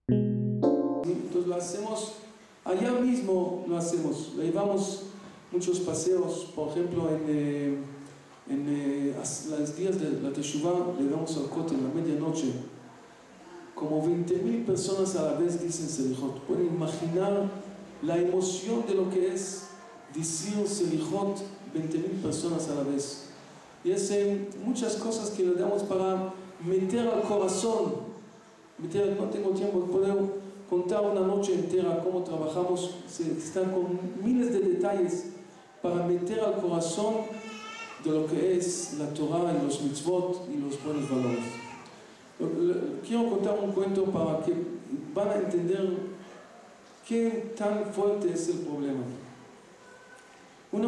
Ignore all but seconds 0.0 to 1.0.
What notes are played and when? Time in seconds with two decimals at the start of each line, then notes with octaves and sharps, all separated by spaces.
0.09 B2 G#3
0.63 C#4 D4 F4 A4 C5